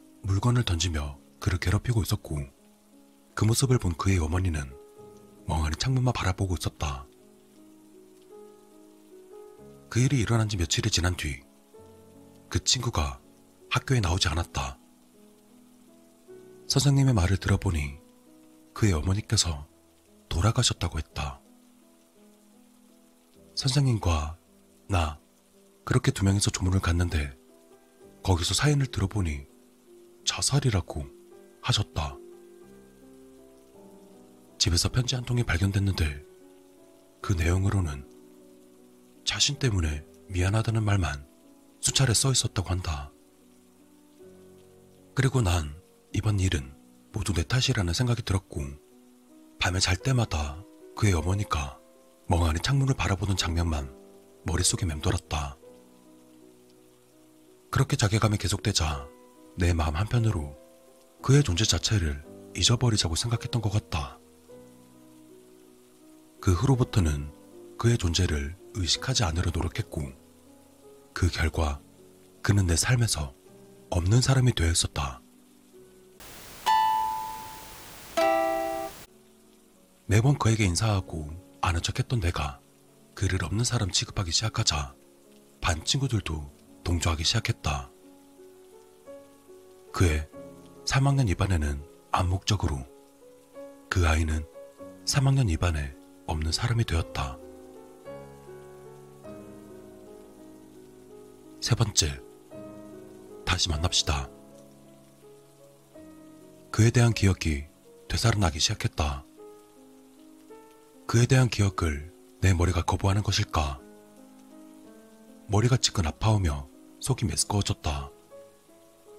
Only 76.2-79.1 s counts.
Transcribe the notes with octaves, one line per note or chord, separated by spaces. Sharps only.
A5 B5
E4 G4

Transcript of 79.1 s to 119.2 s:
매번 그에게 인사하고 아는 척 했던 내가 그를 없는 사람 취급하기 시작하자 반 친구들도 동조하기 시작했다. 그의 3학년 2반에는 암묵적으로 그 아이는 3학년 2반에 없는 사람이 되었다. 세 번째, 다시 만납시다. 그에 대한 기억이 되살아나기 시작했다. 그에 대한 기억을 내 머리가 거부하는 것일까? 머리가 지끈 아파오며 속이 메스꺼워졌다.